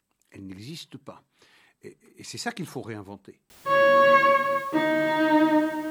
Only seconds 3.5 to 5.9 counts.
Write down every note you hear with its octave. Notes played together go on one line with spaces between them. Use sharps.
C#5
D#4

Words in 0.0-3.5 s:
Elle n'existe pas. Et, c'est ça qu'il faut réinventer.